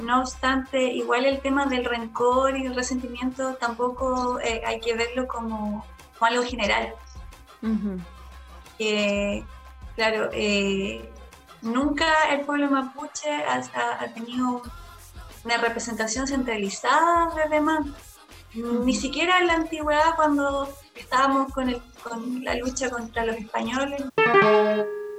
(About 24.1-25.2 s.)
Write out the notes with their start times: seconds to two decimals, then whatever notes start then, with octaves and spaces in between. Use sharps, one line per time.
24.18 A4
24.26 A#3
24.34 G4
24.42 G#3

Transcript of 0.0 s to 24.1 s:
No obstante, igual el tema del rencor y el resentimiento tampoco eh, hay que verlo como, algo general. claro, eh, nunca el pueblo mapuche ha, tenido una representación centralizada de demás. Ni siquiera en la antigüedad, cuando estábamos con, el, con la lucha contra los españoles,